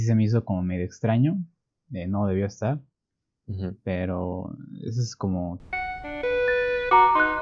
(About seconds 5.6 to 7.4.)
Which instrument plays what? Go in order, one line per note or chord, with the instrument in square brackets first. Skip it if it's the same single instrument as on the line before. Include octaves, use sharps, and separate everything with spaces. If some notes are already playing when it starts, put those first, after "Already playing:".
[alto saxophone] F#5
D4
B4
[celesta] A6
[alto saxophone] F#4 [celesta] A#5 D6
[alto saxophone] D#4 [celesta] C6 F#6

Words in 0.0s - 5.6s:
se me hizo como medio extraño, eh, no debió estar. Pero eso es como